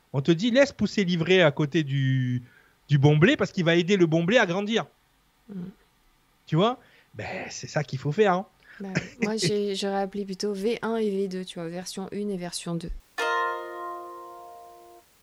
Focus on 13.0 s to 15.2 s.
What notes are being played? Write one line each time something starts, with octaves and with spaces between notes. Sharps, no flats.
F4 A#4 C5 D#5